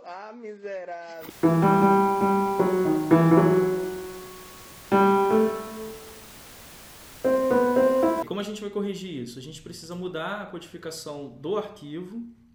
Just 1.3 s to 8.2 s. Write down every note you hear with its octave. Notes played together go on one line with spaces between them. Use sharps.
E3
G3
G3
G3
F#3
D#3
E3
E3
F#3
G3
A3
C4
B3
C4
E4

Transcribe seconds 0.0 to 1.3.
Ah, miserável.